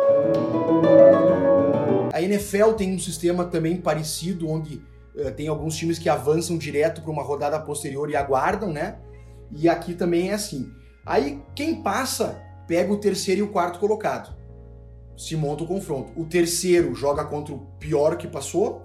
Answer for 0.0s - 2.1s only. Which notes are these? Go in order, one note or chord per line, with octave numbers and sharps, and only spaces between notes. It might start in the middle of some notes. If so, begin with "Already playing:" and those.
Already playing: C#5
D3
E2
B2
E4 B4
E3 B4
F#3 D5
C#3 E5
E3 C#5
F#2
C#4
D3
B2 A4
B2 G4